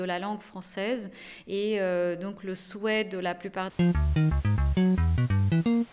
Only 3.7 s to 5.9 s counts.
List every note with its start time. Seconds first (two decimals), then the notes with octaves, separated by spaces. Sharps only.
3.79 F3
3.95 D2
4.16 D#3
4.31 C#2
4.45 G#2
4.58 C#2
4.77 F#3
4.98 E2
5.18 B2
5.30 G2
5.52 E3
5.66 A#3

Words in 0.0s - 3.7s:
la langue française. Et euh, donc le souhait de la plupart